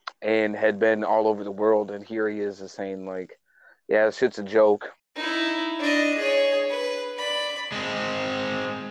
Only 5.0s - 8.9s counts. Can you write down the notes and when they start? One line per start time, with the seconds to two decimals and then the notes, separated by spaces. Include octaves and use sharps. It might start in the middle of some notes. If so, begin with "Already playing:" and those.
5.16 D#4 E4
5.79 D4 D#5
6.18 G#4 C#5
6.70 B4
7.17 D5 B5
7.72 G#3 C4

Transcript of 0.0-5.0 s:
and had been all over the world. And here he is, saying like, "Yeah, this shit's a joke.